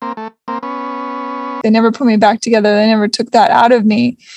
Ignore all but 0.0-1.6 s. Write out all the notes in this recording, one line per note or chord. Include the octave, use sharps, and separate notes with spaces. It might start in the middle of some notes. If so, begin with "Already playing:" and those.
A#3 C4
A3
A#3 C4
B3 C#4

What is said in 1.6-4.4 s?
They never put me back together. They never took that out of me.